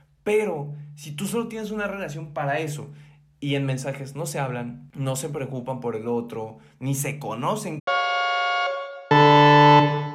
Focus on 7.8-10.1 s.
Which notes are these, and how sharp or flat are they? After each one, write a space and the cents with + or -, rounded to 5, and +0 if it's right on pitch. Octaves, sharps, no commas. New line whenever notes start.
C#5 +0 F5 +30
D3 +0 A4 +0 B5 +0